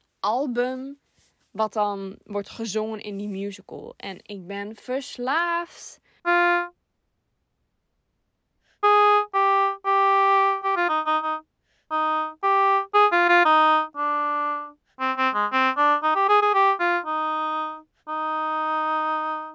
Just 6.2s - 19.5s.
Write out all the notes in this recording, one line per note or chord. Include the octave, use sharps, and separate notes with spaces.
F4
G#4
G4
G4
G4
F4
D#4
D#4
D#4
D#4
G4
G#4
F4
F4
D#4
D4
C4
C4
G#3
C4
D4
D#4
G4
G#4
G#4
G4
F4
D#4
D#4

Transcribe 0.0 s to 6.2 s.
album wat dan wordt gezongen in die musical. En ik ben verslaafd.